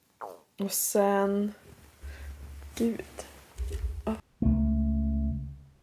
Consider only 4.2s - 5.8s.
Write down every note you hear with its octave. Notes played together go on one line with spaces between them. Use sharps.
C#2 A3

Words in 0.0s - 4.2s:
och sen... Gud. Vad